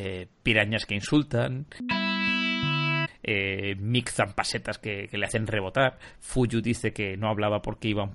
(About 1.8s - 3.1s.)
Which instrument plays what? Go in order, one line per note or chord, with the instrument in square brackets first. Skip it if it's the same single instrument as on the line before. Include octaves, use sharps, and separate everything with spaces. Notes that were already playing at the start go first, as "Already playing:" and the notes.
Already playing: [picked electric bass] B3
[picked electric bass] G3 [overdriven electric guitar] E4
[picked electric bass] B3
D3